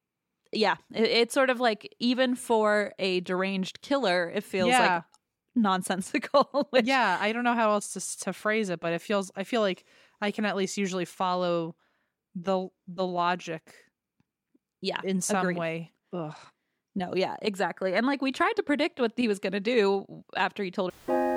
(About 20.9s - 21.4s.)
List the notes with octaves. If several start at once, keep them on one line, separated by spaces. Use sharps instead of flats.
C4 F4 C5 D#5 G#5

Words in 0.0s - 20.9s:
yeah, it, it's sort of like even for a deranged killer, it feels Yeah. like nonsensical. which- yeah, I don't know how else to to phrase it, but it feels I feel like I can at least usually follow the the logic yeah, in some agreed. way. Ugh. No, yeah, exactly. And like we tried to predict what he was going to do after he told